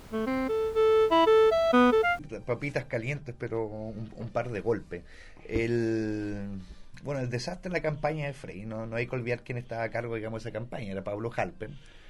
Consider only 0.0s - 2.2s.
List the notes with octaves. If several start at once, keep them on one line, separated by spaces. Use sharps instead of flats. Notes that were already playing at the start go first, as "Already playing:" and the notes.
A3
C4
A4
A4
E4
A4
E5
B3
A4
F5